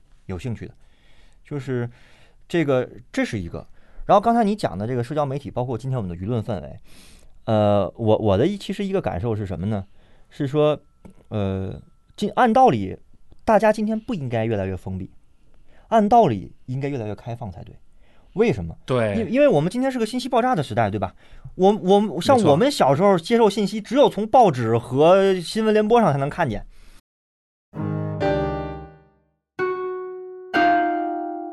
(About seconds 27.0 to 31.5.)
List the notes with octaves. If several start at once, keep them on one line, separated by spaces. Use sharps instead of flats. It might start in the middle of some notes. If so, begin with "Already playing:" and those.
G#2 D#3
C#2 D#3 D4 G4
F#4
D#4 F4 G4 F5 F#5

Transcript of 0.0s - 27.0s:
有兴趣的，就是这个这是一个。然后刚才你讲的这个社交媒体，包括今天我们的舆论氛围，呃，我我的一其实一个感受是什么呢？是说，呃，今按道理，大家今天不应该越来越封闭，按道理应该越来越开放才对。为什么？因对，因为我们今天是个信息爆炸的时代，对吧？我我像我们小时候接受信息，只有从报纸和新闻联播上才能看见。